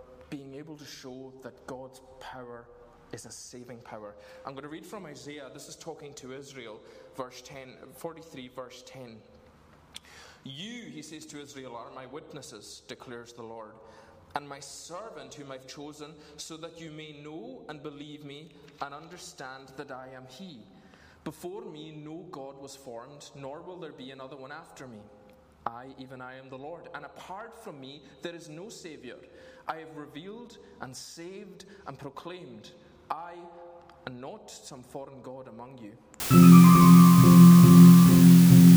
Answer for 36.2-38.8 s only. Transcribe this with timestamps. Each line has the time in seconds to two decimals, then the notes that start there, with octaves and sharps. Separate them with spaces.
36.31 C3 E6
36.34 F3
36.42 D#6
36.52 D6
36.64 C6
36.75 C3 F3 C#6
37.18 C3
37.24 F3
37.63 C3 F3
38.06 C3 F3
38.51 C3 F3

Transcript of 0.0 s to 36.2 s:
being able to show that God's power is a saving power. I'm going to read from Isaiah. This is talking to Israel, verse 10, 43, verse 10. You, he says to Israel, are my witnesses, declares the Lord and my servant whom I've chosen, so that you may know and believe me and understand that I am He. Before me no God was formed, nor will there be another one after me. I, even I, am the Lord, and apart from me there is no Saviour. I have revealed and saved and proclaimed. I am not some foreign God among you.